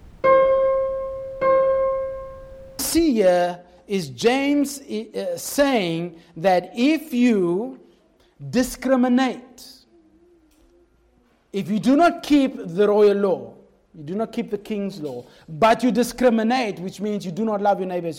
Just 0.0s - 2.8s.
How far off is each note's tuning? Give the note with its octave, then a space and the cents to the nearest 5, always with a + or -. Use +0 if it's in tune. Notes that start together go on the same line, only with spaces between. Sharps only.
C5 +35
C5 +35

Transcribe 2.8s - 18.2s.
see here is James uh, saying that if you discriminate, if you do not keep the royal law, you do not keep the king's law, but you discriminate, which means you do not love your neighbor as